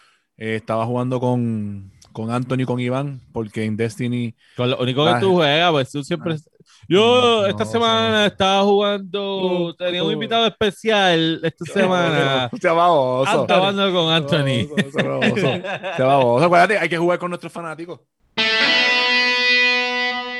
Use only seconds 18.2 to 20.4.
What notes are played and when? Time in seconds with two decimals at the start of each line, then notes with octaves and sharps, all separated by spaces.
18.38 A3
18.61 C#4
18.65 B3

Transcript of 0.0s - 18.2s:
eh, estaba jugando con, con Anthony y con Iván, porque en Destiny Con lo único que Ah. tú juegas, pues tú siempre. Ah. Yo No, esta no, semana no. estaba jugando, No, tenía un no. invitado especial esta semana. Se va baboso. Estaba jugando con Anthony. Se va baboso. Acuérdate, hay que jugar con nuestros fanáticos.